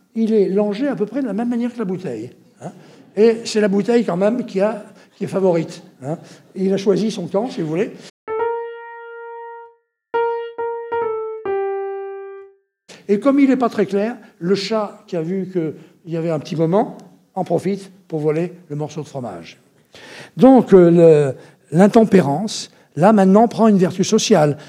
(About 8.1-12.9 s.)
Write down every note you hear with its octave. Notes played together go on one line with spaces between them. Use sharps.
A4
A#4
A#4
A#4
A#4
A4
G4